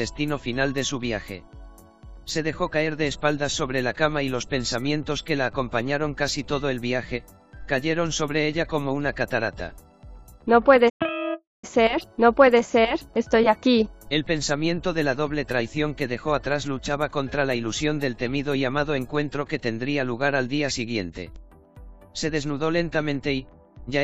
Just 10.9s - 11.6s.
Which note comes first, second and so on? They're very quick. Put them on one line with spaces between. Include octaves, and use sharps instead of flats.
E4 D#5 E5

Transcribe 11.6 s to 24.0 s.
ser, no puede ser, estoy aquí. El pensamiento de la doble traición que dejó atrás luchaba contra la ilusión del temido y amado encuentro que tendría lugar al día siguiente. Se desnudó lentamente y, ya